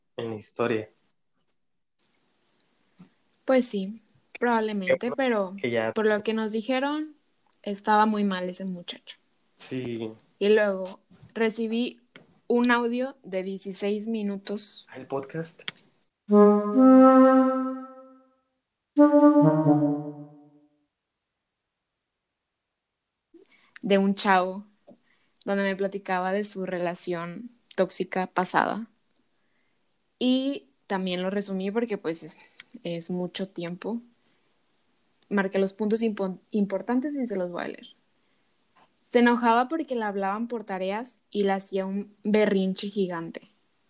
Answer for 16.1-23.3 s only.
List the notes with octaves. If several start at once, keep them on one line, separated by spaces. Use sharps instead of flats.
G#3
C4
D4
D4
D#3
D3